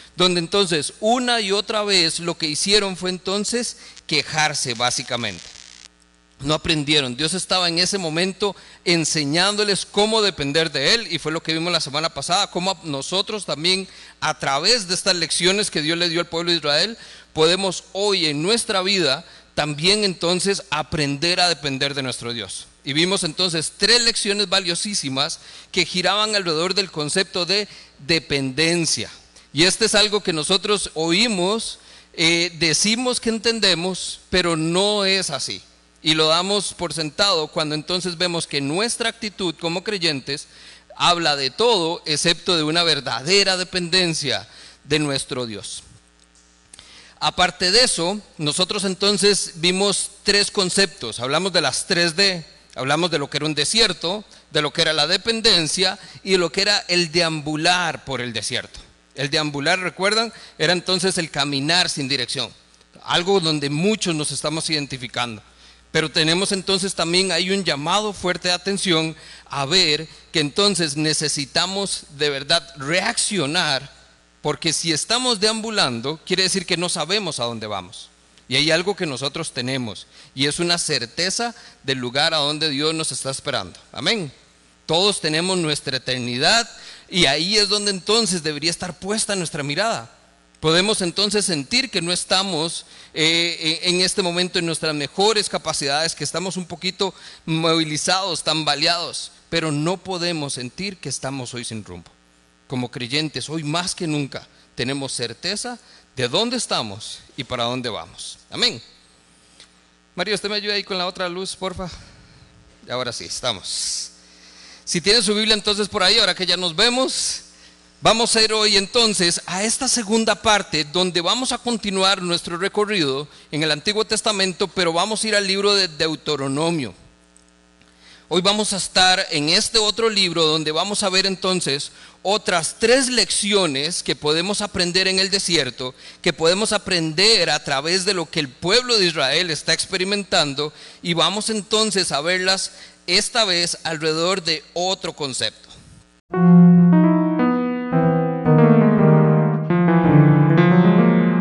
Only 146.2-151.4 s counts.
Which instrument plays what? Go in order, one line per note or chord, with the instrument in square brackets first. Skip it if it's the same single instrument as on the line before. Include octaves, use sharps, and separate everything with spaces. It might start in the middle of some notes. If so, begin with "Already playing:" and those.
[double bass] F3 [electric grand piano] F#4
[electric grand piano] D#4
E4
B3
[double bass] E3 [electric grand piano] C4
[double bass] D#3 [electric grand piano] B3
[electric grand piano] A#3
A3
G#3
[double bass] D#3 [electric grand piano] G3
[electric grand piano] F3
E3
[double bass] D3 [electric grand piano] D#3
[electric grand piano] E3
F3
F#3
G#3
A#3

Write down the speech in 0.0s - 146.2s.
donde entonces una y otra vez lo que hicieron fue entonces quejarse básicamente. No aprendieron. Dios estaba en ese momento enseñándoles cómo depender de Él y fue lo que vimos la semana pasada, cómo nosotros también a través de estas lecciones que Dios le dio al pueblo de Israel podemos hoy en nuestra vida también entonces aprender a depender de nuestro Dios. Y vimos entonces tres lecciones valiosísimas que giraban alrededor del concepto de dependencia. Y este es algo que nosotros oímos, eh, decimos que entendemos, pero no es así. Y lo damos por sentado cuando entonces vemos que nuestra actitud como creyentes habla de todo excepto de una verdadera dependencia de nuestro Dios. Aparte de eso, nosotros entonces vimos tres conceptos. Hablamos de las tres D. Hablamos de lo que era un desierto, de lo que era la dependencia y de lo que era el deambular por el desierto. El deambular, recuerdan, era entonces el caminar sin dirección. Algo donde muchos nos estamos identificando. Pero tenemos entonces también hay un llamado fuerte de atención a ver que entonces necesitamos de verdad reaccionar porque si estamos deambulando, quiere decir que no sabemos a dónde vamos. Y hay algo que nosotros tenemos, y es una certeza del lugar a donde Dios nos está esperando. Amén. Todos tenemos nuestra eternidad, y ahí es donde entonces debería estar puesta nuestra mirada. Podemos entonces sentir que no estamos eh, en este momento en nuestras mejores capacidades, que estamos un poquito movilizados, tambaleados, pero no podemos sentir que estamos hoy sin rumbo como creyentes, hoy más que nunca, tenemos certeza de dónde estamos y para dónde vamos. Amén. María, ¿usted me ayuda ahí con la otra luz, porfa? Ahora sí, estamos. Si tiene su Biblia entonces por ahí, ahora que ya nos vemos, vamos a ir hoy entonces a esta segunda parte donde vamos a continuar nuestro recorrido en el Antiguo Testamento, pero vamos a ir al libro de Deuteronomio. Hoy vamos a estar en este otro libro donde vamos a ver entonces otras tres lecciones que podemos aprender en el desierto, que podemos aprender a través de lo que el pueblo de Israel está experimentando y vamos entonces a verlas esta vez alrededor de otro concepto.